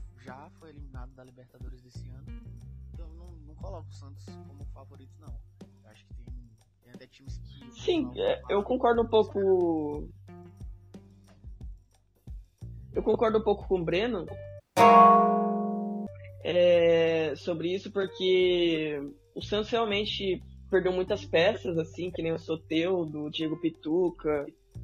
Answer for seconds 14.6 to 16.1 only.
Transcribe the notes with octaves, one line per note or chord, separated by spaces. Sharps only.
F#3 G#3 A#3 E4 C#5